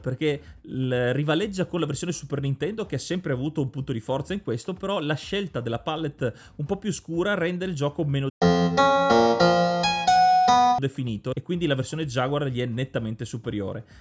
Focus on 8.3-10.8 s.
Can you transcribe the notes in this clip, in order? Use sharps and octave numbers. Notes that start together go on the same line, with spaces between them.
F2
C#4
A#2
F3
G#5
F#5
B3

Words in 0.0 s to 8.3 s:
perché rivaleggia con la versione Super Nintendo che ha sempre avuto un punto di forza in questo, però la scelta della palette un po' più scura rende il gioco meno